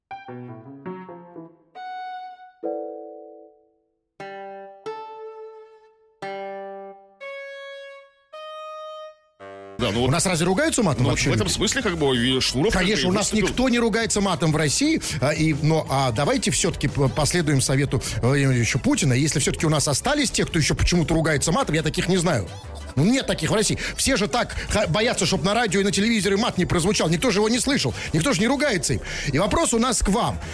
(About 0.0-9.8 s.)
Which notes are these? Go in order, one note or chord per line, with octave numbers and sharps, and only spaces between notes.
G5
B2
A2
C#3
F#3
F3
E3
F#5
E4 A4 B4 C5 D5 F#5
G3
A4
G3
C#5
D#5
G2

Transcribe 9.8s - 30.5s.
да, ну у вот- нас разве ругаются матом Ну, вообще? в этом смысле, как бы, и Шнуров... Конечно, у нас выступил. никто не ругается матом в России. а, И, но а давайте все-таки последуем совету Владимира Владимировича Путина. Если все-таки у нас остались те, кто еще почему-то ругается матом, я таких не знаю. Ну, нет таких в России. Все же так боятся, чтобы радио и на телевизоре мат не прозвучал. Никто же его не слышал. Никто же не ругается им. И вопрос у нас к вам.